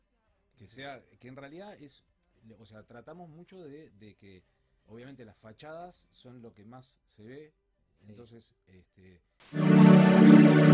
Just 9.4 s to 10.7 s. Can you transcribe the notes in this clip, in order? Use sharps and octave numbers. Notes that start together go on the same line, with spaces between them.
D#3 F#3 A3 D4